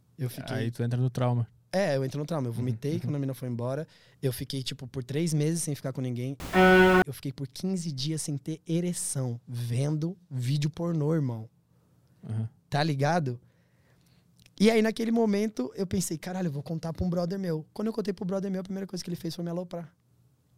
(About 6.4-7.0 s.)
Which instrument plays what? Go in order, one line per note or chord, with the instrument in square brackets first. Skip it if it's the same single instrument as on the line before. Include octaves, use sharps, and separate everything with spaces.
[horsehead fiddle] F#3